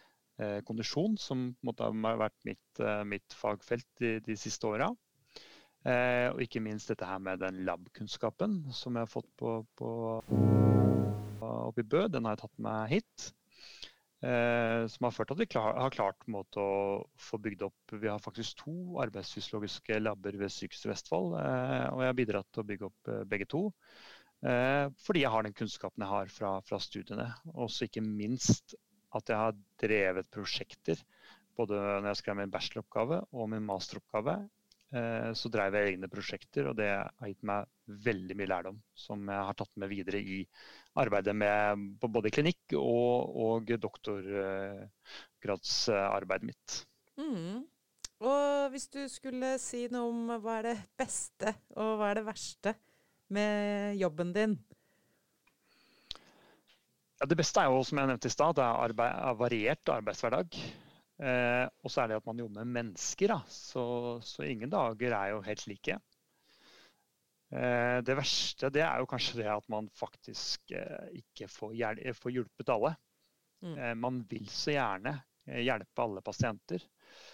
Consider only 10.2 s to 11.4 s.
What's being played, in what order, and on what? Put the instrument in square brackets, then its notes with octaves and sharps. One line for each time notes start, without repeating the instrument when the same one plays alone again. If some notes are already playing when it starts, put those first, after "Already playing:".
[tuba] C2 [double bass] G#2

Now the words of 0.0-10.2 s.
eh, kondisjon, som måtte ha vært mitt, eh, mitt fagfelt de, de siste åra. Eh, og ikke minst dette her med den lab-kunnskapen som jeg har fått på, på,